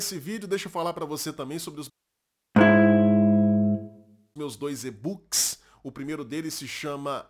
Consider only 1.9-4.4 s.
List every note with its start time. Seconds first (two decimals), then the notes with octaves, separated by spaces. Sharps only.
2.56 G#2 G#3 E4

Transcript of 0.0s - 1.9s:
esse vídeo, deixa eu falar para você também sobre os